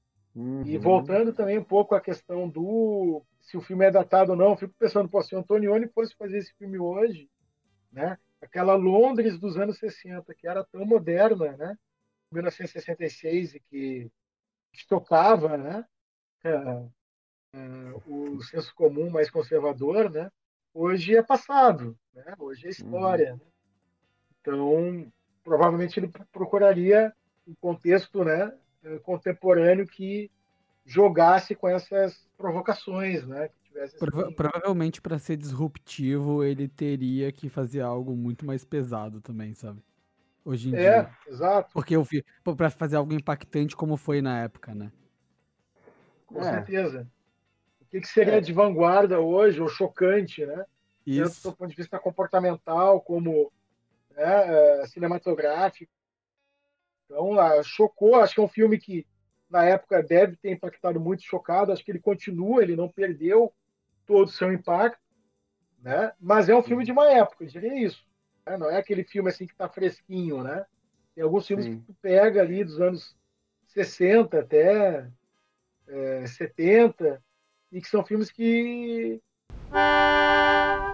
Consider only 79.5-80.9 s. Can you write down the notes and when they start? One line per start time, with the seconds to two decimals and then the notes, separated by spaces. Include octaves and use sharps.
79.74 D4 G4 G5 B5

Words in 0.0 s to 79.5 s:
Uhum. E voltando também um pouco à questão do se o filme é datado ou não, fico pensando, pô, se o Antonioni fosse fazer esse filme hoje, né? Aquela Londres dos anos 60, que era tão moderna, né? 1966 e que, que tocava né, uh, uh, o senso comum mais conservador, né, hoje é passado, né, hoje é história. Uhum. Né? Então, provavelmente ele procuraria um contexto né, eh, contemporâneo que jogasse com essas provocações, né? Prova. Provavelmente para ser disruptivo ele teria que fazer algo muito mais pesado também, sabe? Hoje em é, dia. É, exato. Porque eu vi para fazer algo impactante como foi na época, né? Com é. certeza. O que, que seria é. de vanguarda hoje, ou chocante, né? Isso. Tanto do ponto de vista comportamental como né, é, cinematográfico. Então, chocou. Acho que é um filme que, na época, deve ter impactado muito, chocado. Acho que ele continua, ele não perdeu todo o seu impacto. Né? Mas é um filme de uma época, eu diria isso. Né? Não é aquele filme assim que está fresquinho, né? Tem alguns filmes Sim. que tu pega ali dos anos 60 até é, 70 e que são filmes que